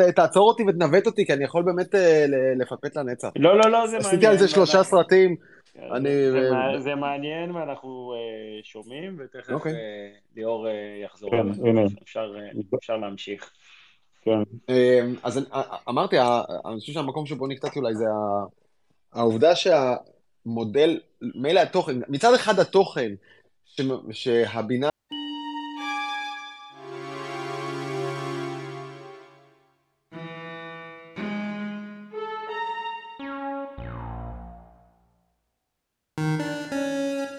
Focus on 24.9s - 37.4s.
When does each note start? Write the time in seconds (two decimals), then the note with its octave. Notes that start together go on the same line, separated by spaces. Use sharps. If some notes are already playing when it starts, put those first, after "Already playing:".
25.11 D4 A#5 F#7
25.78 G#5 D6 G#6
26.69 C#3 E4 F4 G4 C#6
30.13 E3
31.15 G#3
32.14 A4
32.51 A#5
33.19 C#4
33.78 A#1
36.18 D#3
36.40 D4
36.72 C#4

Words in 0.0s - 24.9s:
תעצור אותי ותנווט אותי, כי אני יכול באמת אה, לפטפט לנצח. לא, לא, לא, זה מעניין. עשיתי על זה שלושה אנחנו... סרטים. כן, אני... זה, זה, זה מעניין ואנחנו uh, שומעים, ותכף okay. אוקיי. uh, ליאור uh, יחזור. כן, הנה. אפשר, uh, אפשר להמשיך. כן. אז אמרתי, אני חושב שהמקום שבו נקטעתי אולי זה העובדה שהמודל, מילא התוכן, מצד אחד התוכן שהבינה